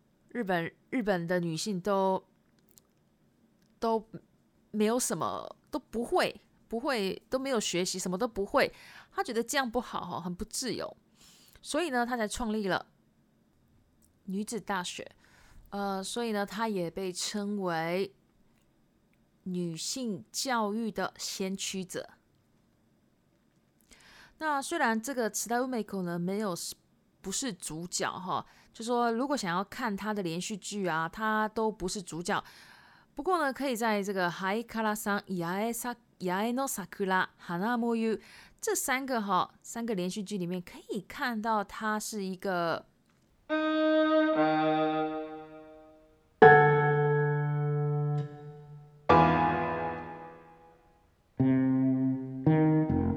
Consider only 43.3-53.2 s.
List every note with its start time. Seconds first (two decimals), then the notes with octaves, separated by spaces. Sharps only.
43.50 D#4
44.36 D#3
46.42 D3 A4 F#5 G#6
49.09 G#1 E2 F4 B4 G#5 D6
51.40 C3
52.46 D#3
52.89 F1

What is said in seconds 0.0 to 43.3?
日本日本的女性都都没有什么都不会。不会都没有学习，什么都不会。他觉得这样不好哈，很不自由，所以呢，他才创立了女子大学。呃，所以呢，他也被称为女性教育的先驱者。那虽然这个池袋乌梅子呢，没有不是主角哈，就说如果想要看他的连续剧啊，他都不是主角。不过呢，可以在这个海卡拉桑亚埃萨。亚爱诺·萨库拉、哈纳莫尤这三个哈三个连续剧里面可以看到，它是一个